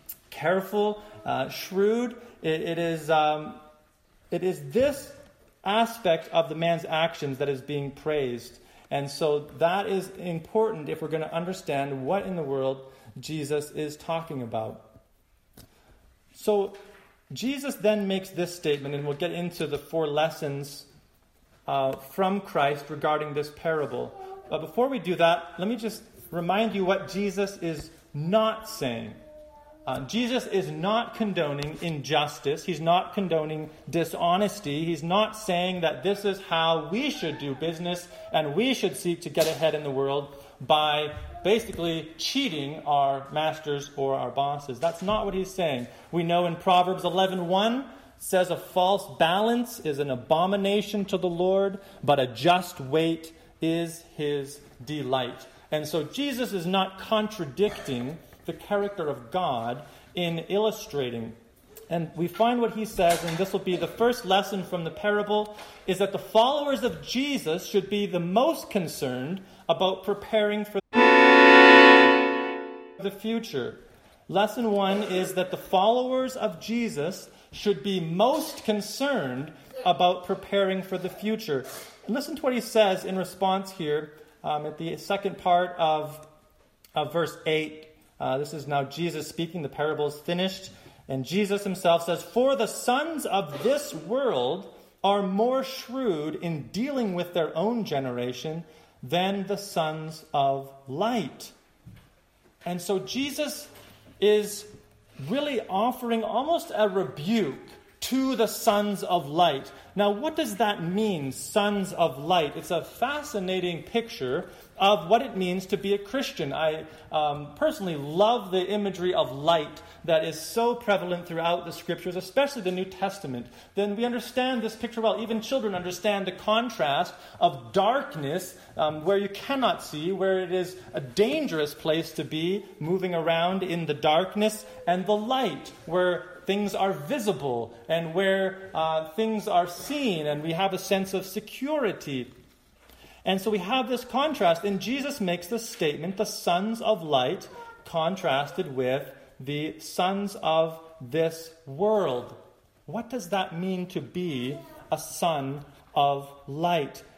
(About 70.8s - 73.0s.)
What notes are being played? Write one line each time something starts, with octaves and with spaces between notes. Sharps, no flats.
B3 C#4 F4 F#4 A4